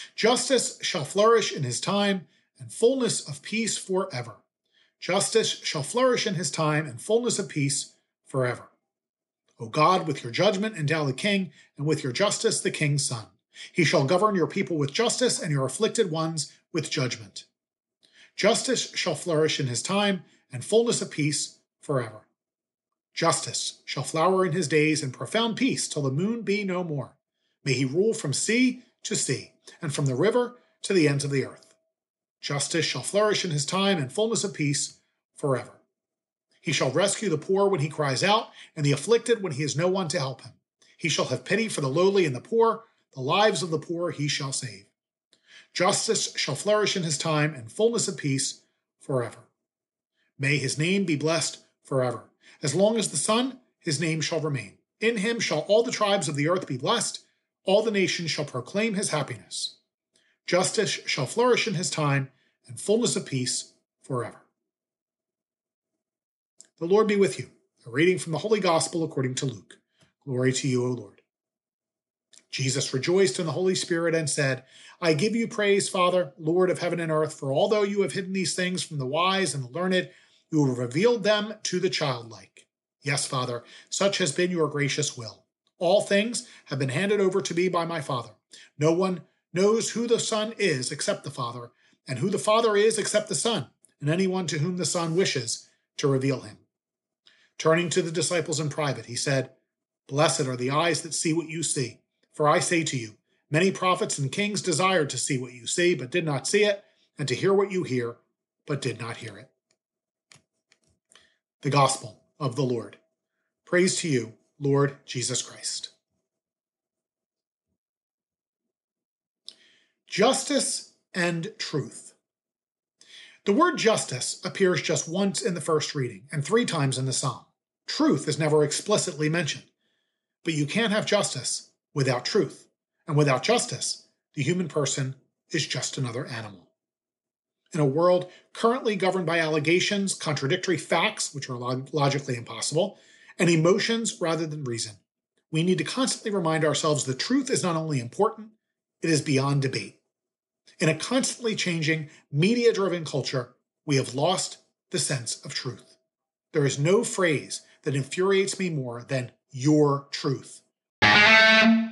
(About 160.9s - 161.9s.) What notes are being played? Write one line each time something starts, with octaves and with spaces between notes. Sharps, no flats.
G#2
G#3
A3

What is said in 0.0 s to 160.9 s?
Justice shall flourish in his time, and fullness of peace forever. Justice shall flourish in his time, and fullness of peace forever. O God, with your judgment endow the king, and with your justice the king's son. He shall govern your people with justice, and your afflicted ones with judgment. Justice shall flourish in his time, and fullness of peace forever. Justice shall flower in his days, and profound peace till the moon be no more. May he rule from sea to sea, and from the river to the ends of the earth. Justice shall flourish in his time, and fullness of peace forever. He shall rescue the poor when he cries out, and the afflicted when he has no one to help him. He shall have pity for the lowly and the poor, the lives of the poor he shall save. Justice shall flourish in his time, and fullness of peace forever. May his name be blessed forever. As long as the sun, his name shall remain. In him shall all the tribes of the earth be blessed all the nations shall proclaim his happiness. Justice shall flourish in his time, and fullness of peace forever. The Lord be with you. A reading from the Holy Gospel according to Luke. Glory to you, O Lord. Jesus rejoiced in the Holy Spirit and said, I give you praise, Father, Lord of heaven and earth, for although you have hidden these things from the wise and the learned, you have revealed them to the childlike. Yes, Father, such has been your gracious will. All things have been handed over to me by my Father. No one knows who the Son is except the Father, and who the Father is except the Son, and anyone to whom the Son wishes to reveal him. Turning to the disciples in private, he said, Blessed are the eyes that see what you see. For I say to you, many prophets and kings desired to see what you see, but did not see it, and to hear what you hear, but did not hear it. The Gospel of the Lord. Praise to you, Lord Jesus Christ. Justice and truth. The word justice appears just once in the first reading and three times in the psalm. Truth is never explicitly mentioned. But you can't have justice without truth. And without justice, the human person is just another animal. In a world currently governed by allegations, contradictory facts, which are log- logically impossible, and emotions rather than reason. We need to constantly remind ourselves the truth is not only important, it is beyond debate. In a constantly changing, media driven culture, we have lost the sense of truth. There is no phrase that infuriates me more than your truth.